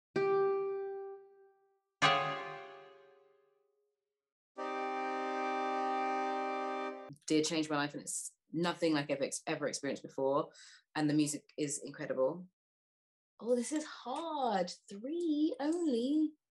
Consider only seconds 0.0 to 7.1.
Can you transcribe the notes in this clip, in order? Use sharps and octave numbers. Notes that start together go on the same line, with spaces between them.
G4
F4 G4 G#4 C#5 E5 F#5
C4 D#4 G4 D5